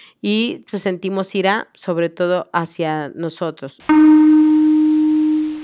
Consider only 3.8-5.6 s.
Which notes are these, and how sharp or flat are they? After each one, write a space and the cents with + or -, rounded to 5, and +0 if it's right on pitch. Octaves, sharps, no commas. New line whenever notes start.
D#4 -20